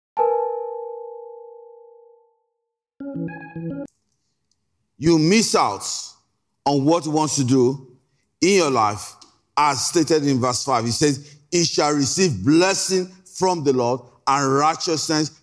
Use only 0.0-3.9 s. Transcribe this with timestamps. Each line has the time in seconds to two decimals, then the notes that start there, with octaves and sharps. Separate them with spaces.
0.17 A#4 B4 G#5 A5
3.00 C#4
3.15 E3
3.28 G#5
3.40 G#5
3.56 E3
3.70 C#4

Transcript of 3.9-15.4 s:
you miss out on what he wants to do in your life, as stated in verse 5. He says, He shall receive blessing from the Lord and righteousness